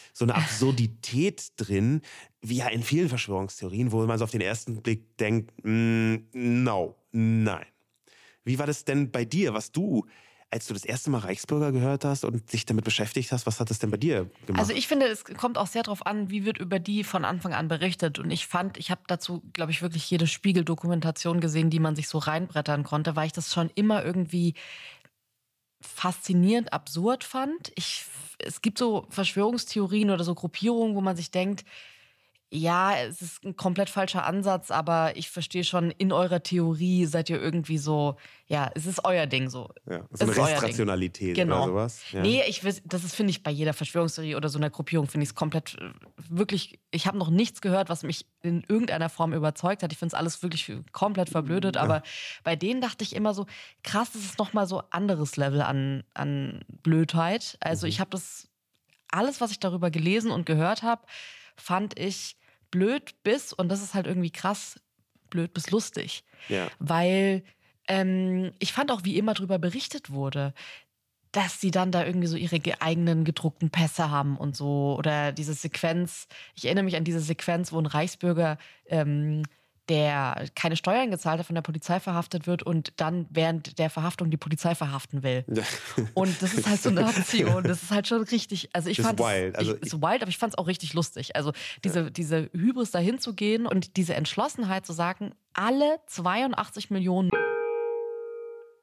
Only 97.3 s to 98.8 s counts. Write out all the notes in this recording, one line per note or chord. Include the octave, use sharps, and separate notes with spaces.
G#4 A#4 G6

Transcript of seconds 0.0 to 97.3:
so eine Absurdität drin, wie ja in vielen Verschwörungstheorien, wo man so auf den ersten Blick denkt, mm, no, nein. Wie war das denn bei dir, was du als du das erste Mal Reichsbürger gehört hast und dich damit beschäftigt hast, was hat das denn bei dir gemacht? Also ich finde, es kommt auch sehr darauf an, wie wird über die von Anfang an berichtet. Und ich fand, ich habe dazu, glaube ich, wirklich jede Spiegeldokumentation gesehen, die man sich so reinbrettern konnte, weil ich das schon immer irgendwie faszinierend absurd fand. Ich, es gibt so Verschwörungstheorien oder so Gruppierungen, wo man sich denkt, ja, es ist ein komplett falscher Ansatz, aber ich verstehe schon, in eurer Theorie seid ihr irgendwie so, ja, es ist euer Ding so. Ja, so eine Restrationalität genau. oder sowas. Ja. Nee, ich das ist, finde ich, bei jeder Verschwörungstheorie oder so einer Gruppierung, finde ich es komplett, wirklich, ich habe noch nichts gehört, was mich in irgendeiner Form überzeugt hat. Ich finde es alles wirklich komplett verblödet, ja. aber bei denen dachte ich immer so, krass, das ist nochmal so anderes Level an, an Blödheit. Also mhm. ich habe das, alles, was ich darüber gelesen und gehört habe, fand ich blöd bis, und das ist halt irgendwie krass, blöd bis lustig. Ja. Weil ähm, ich fand auch, wie immer darüber berichtet wurde, dass sie dann da irgendwie so ihre eigenen gedruckten Pässe haben und so. Oder diese Sequenz, ich erinnere mich an diese Sequenz, wo ein Reichsbürger ähm, der keine Steuern gezahlt hat, von der Polizei verhaftet wird und dann während der Verhaftung die Polizei verhaften will. Und das ist halt so eine Aktion. Das ist halt schon richtig. Also ich Das ist fand wild. Also ich, ist wild, aber ich fand es auch richtig lustig. Also diese diese Hybris dahin zu gehen und diese Entschlossenheit zu sagen, alle 82 Millionen